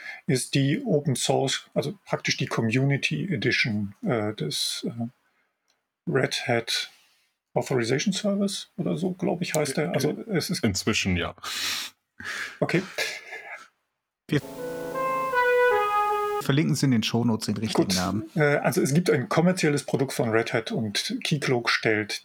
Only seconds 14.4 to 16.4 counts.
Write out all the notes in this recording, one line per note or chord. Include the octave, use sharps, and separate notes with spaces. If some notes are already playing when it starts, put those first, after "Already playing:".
Already playing: E2 C#3 E3 A3 C4
B4
C5
B4
G#4
G#4